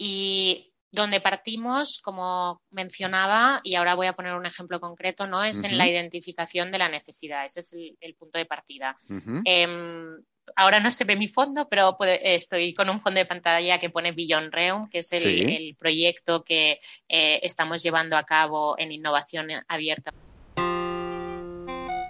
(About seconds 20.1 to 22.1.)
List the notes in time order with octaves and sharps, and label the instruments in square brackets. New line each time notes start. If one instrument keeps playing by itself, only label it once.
[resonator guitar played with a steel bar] F3 [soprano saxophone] G4
[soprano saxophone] C4
F#5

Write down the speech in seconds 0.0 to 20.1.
Y donde partimos, como mencionaba, y ahora voy a poner un ejemplo concreto, ¿no? Es en la identificación de la necesidad. Ese es el, punto de partida ahora no se ve mi fondo, pero estoy con un fondo de pantalla que pone Beyond Reum, que es el, proyecto que eh, estamos llevando a cabo en innovación abierta